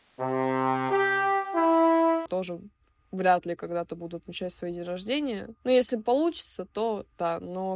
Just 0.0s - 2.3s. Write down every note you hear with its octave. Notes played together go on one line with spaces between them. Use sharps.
C3
G4
E4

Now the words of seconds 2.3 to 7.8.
тоже вряд ли когда-то буду отмечать свой день рождения. Ну, если получится, то да, но